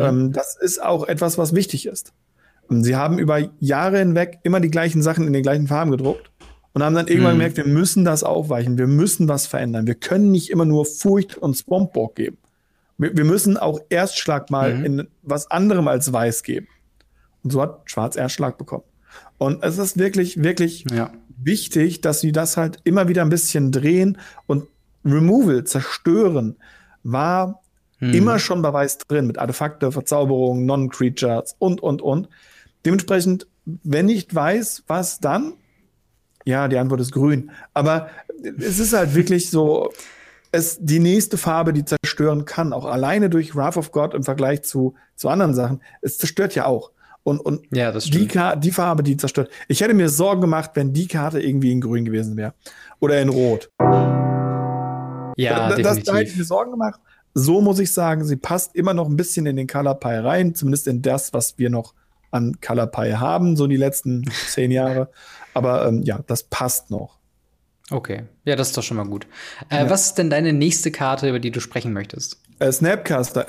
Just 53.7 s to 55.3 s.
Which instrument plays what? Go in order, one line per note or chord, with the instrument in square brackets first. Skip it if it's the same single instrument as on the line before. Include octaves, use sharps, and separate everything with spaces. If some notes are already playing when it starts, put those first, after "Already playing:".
[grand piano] C3 E3 G3 D4 F#4